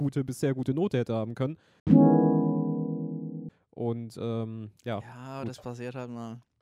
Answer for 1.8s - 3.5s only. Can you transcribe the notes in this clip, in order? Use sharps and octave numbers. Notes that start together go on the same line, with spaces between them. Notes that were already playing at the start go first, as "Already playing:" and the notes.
D#3 E3 G#3 B3 C#4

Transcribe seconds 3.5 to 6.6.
Und ähm, ja. Ja, gut. das passiert halt mal.